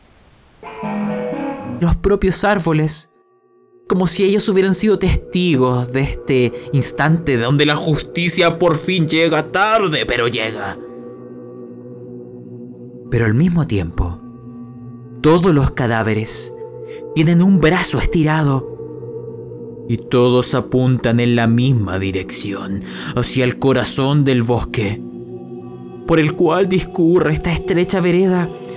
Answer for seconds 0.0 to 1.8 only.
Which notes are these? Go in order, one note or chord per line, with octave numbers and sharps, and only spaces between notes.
A4 F5 A5 B5
E3 G#3 D#5 G5 A5
B4 D5 D#5 F#5
C#4 D#4 C5 C#5 G5 G#5
G2 B2